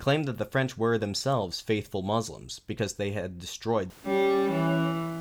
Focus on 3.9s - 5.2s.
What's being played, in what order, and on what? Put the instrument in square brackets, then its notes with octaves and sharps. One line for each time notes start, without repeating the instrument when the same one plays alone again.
[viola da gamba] G3 [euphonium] C#4
[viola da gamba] E3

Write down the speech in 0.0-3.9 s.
claimed that the French were themselves faithful Muslims because they had destroyed